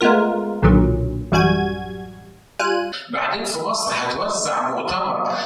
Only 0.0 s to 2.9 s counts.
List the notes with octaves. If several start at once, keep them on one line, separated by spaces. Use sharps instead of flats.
G#3 A3 B3 F4 A#4
B1 A#2 D3 D#3 F#3
A1 F#2 G3 F#4 G#5 G#6
G3 F4 G#5 F#6 D#7